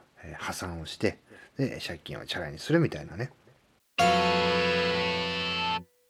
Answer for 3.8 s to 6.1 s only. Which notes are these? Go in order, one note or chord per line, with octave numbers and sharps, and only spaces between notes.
F2 F#3 A4 B4 C#5 F5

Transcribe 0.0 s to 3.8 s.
え破産をして、で、借金をチャラにするみたいなね、